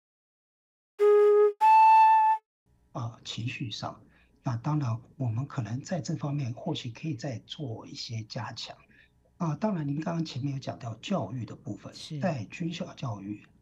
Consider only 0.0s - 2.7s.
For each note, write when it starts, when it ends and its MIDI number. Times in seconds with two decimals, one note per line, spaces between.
1.00 1.46 68
1.61 2.32 81